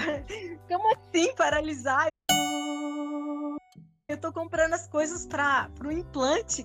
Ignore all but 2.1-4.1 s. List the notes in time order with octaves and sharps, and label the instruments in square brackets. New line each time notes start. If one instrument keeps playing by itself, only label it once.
[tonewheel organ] D4 [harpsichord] F#5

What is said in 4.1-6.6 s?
Eu tô comprando as coisas para o implante.